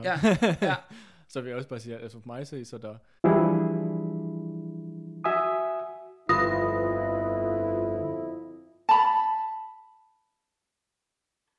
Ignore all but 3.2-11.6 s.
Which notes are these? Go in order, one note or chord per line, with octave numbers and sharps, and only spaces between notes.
E3 F3 G3 D4 E4 G#4
F#4 E5 G#5 D#6
G1 F2 E4 F4 B4 D#6 A#6
A5 B5